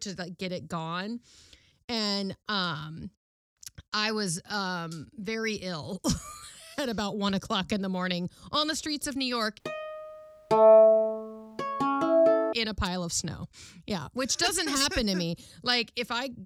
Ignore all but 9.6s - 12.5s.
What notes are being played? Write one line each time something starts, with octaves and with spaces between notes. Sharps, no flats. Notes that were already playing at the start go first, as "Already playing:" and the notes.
D#5
A3
C#5
C#4
E4
A4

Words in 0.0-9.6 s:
to like get it gone. And um I was um very ill at about one o'clock in the morning on the streets of New York